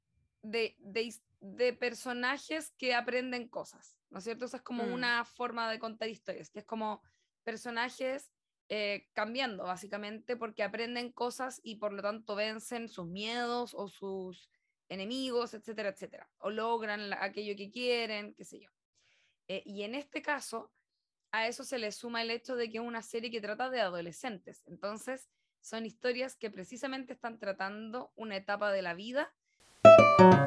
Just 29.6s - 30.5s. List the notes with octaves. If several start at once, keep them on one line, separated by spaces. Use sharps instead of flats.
E5
D5
F#3
C#3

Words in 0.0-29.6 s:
de, de, personajes que aprenden cosas, ¿no es cierto? Esa es como mm. una forma de contar historias, que es como personajes eh, cambiando, básicamente, porque aprenden cosas y por lo tanto vencen sus miedos o sus enemigos, etcétera, etcétera, o logran aquello que quieren, qué sé yo. Eh, y en este caso, a eso se le suma el hecho de que es una serie que trata de adolescentes. Entonces, son historias que precisamente están tratando una etapa de la vida